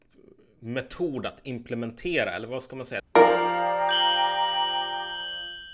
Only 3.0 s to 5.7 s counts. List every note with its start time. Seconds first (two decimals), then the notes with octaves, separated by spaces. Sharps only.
3.15 F3 G4 A#4 D5 F5 A#5
3.89 G6 F#7 G7